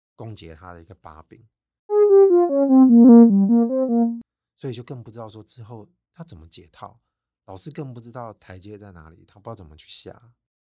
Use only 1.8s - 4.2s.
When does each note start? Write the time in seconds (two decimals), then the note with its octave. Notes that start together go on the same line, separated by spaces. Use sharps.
1.89 G#4
2.09 G4
2.30 F4
2.49 C#4
2.69 C4
2.89 A#3
3.04 C4
3.09 A#3
3.30 G3
3.49 A#3
3.69 C4
3.89 A#3